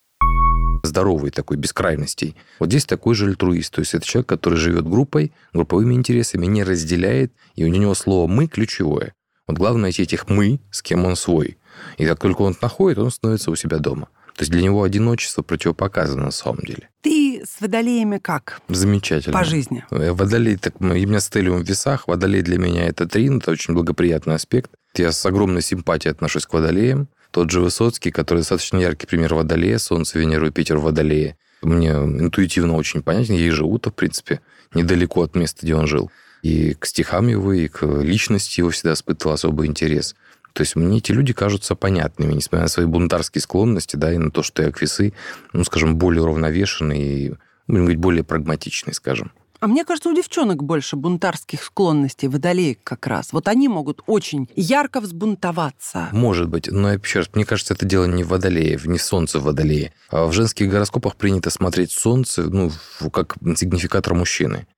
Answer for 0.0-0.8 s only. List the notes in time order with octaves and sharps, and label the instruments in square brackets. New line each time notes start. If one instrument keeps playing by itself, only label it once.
[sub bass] E1 [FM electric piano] C#6